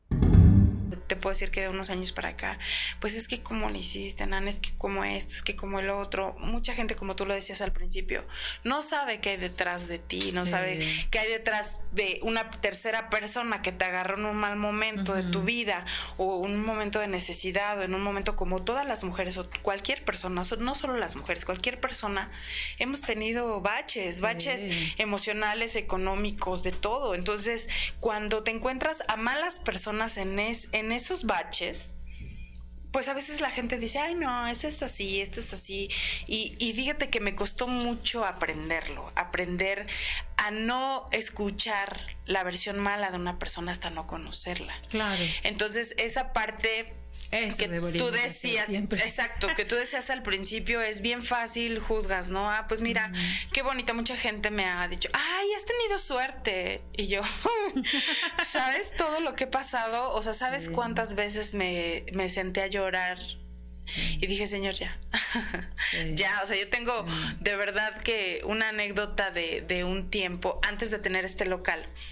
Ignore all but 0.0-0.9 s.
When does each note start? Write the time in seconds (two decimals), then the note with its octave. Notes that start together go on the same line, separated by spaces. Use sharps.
0.11 B2
0.22 E2
0.33 G2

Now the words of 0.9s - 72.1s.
te puedo decir que de unos años para acá, pues es que como le hiciste, Nan, es que como esto, es que como el otro. Mucha gente, como tú lo decías al principio, no sabe qué hay detrás de ti, no sabe qué hay detrás de una tercera persona que te agarró en un mal momento de tu vida o un momento de necesidad o en un momento como todas las mujeres o cualquier persona, no solo las mujeres, cualquier persona, hemos tenido baches, baches emocionales, económicos, de todo. Entonces, cuando te encuentras a malas personas en, en esos baches, pues a veces la gente dice, ay no, este es así, este es así. Y, y, fíjate que me costó mucho aprenderlo, aprender a no escuchar la versión mala de una persona hasta no conocerla. Claro. Entonces, esa parte que tú decías, exacto, que tú decías al principio es bien fácil, juzgas, ¿no? Ah, pues mira, qué bonita, mucha gente me ha dicho, ay, has tenido suerte. Y yo, ¿sabes todo lo que he pasado? O sea, ¿sabes cuántas veces me, me senté a llorar y dije, Señor, ya. ya, o sea, yo tengo de verdad que una anécdota de, de, un tiempo antes de tener este local.